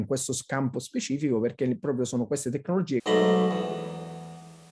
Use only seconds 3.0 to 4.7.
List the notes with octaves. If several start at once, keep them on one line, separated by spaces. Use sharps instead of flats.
B1 G#2 A3 A#5 B5
E2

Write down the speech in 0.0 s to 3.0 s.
in questo scampo specifico, perché proprio sono queste tecnologie